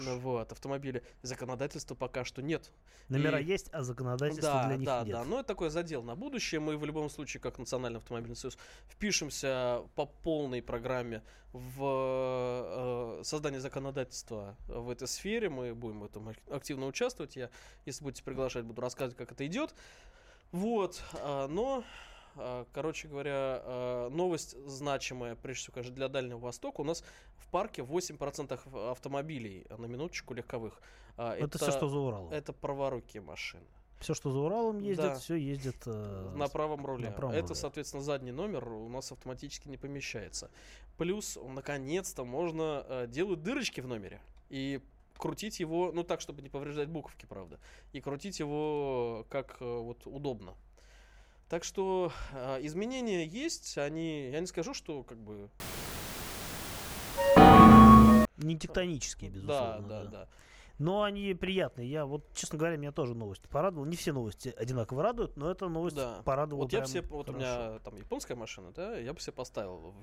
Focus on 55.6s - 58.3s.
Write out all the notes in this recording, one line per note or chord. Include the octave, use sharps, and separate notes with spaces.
C#5 A#5
F#1 F2 D#3 F#3 B3 A4
C2 A#2 E3 A3 C#6
C#2 B2 C#6
D#5